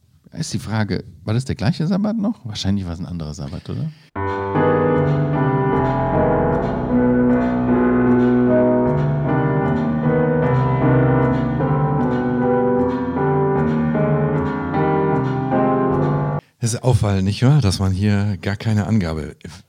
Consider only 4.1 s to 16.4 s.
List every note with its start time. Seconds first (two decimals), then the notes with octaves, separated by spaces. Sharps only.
4.16 G2
4.55 D#3 B3 D4 G#4
4.94 D2
5.33 C3 G3 D4
5.72 F1
6.12 F2 D#3 G#3 B3
6.50 B1
6.89 B2 B3
7.29 B1
7.68 B2 B3 F4 G#4
8.07 B2
8.46 G#3 B3 D#4
8.85 D2
9.25 C3 D#3 G3 D4
9.64 D#2
10.03 D#3 B3
10.42 C2
10.81 C3 D#3 B3 D4
11.20 D#2
11.60 D3 G3 C4 G4
11.99 B2
12.38 G3 B3
12.77 F2
13.16 D3 G3 D4 G4
13.56 D#2
13.94 D3 G#3
14.34 F2
14.73 D#3 G3 D4
15.12 C3
15.51 F3 G#3 C4 G4
15.91 G1